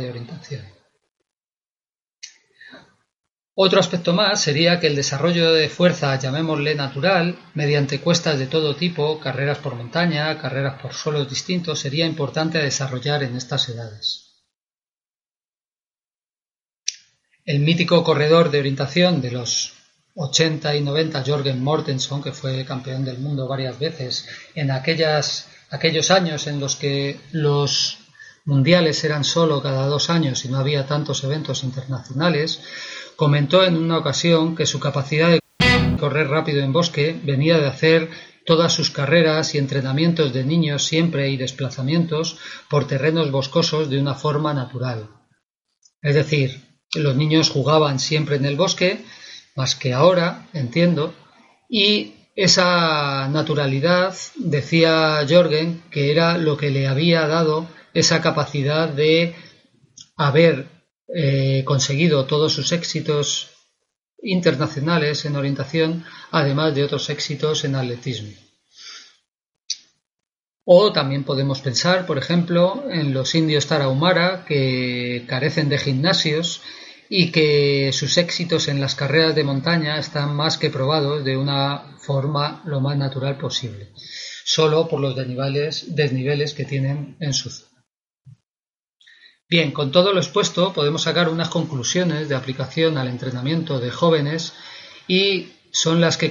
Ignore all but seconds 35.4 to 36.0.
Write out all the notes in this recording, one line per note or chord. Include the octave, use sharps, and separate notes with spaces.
E1 E2 B2 F#3 B3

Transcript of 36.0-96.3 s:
correr rápido en bosque venía de hacer todas sus carreras y entrenamientos de niños siempre y desplazamientos por terrenos boscosos de una forma natural. Es decir, los niños jugaban siempre en el bosque, más que ahora, entiendo, y esa naturalidad, decía Jorgen, que era lo que le había dado esa capacidad de haber eh, conseguido todos sus éxitos internacionales en orientación, además de otros éxitos en atletismo. O también podemos pensar, por ejemplo, en los indios tarahumara que carecen de gimnasios y que sus éxitos en las carreras de montaña están más que probados de una forma lo más natural posible, solo por los desniveles, desniveles que tienen en su zona. Bien, con todo lo expuesto podemos sacar unas conclusiones de aplicación al entrenamiento de jóvenes y son las que